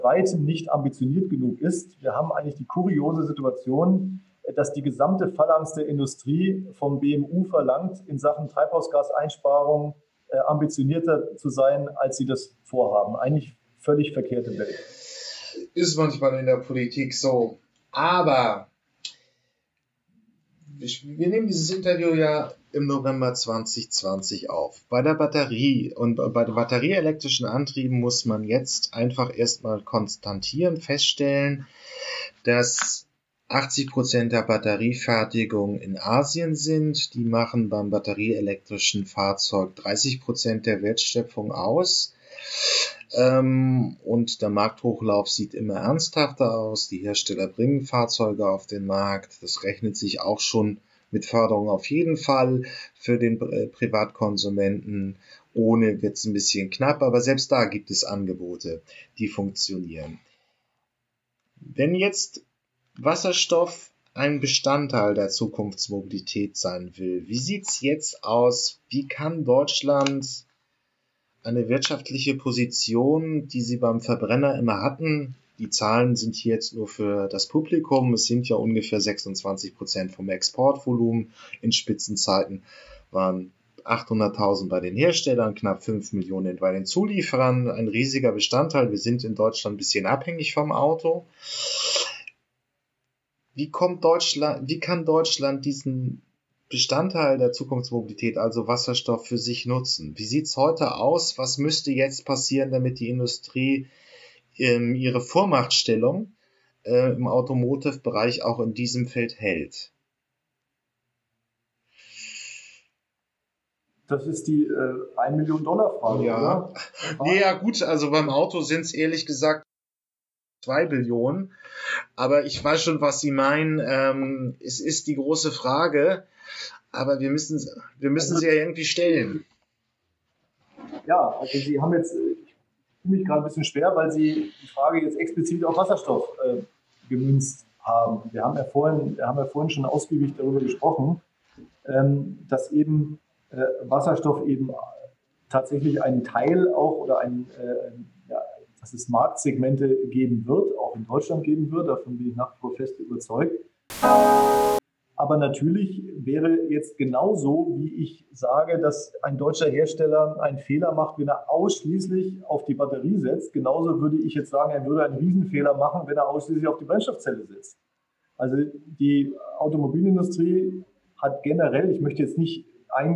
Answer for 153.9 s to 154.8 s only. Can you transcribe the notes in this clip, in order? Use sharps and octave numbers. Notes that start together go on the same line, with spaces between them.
C#3 G#3 B3 D#4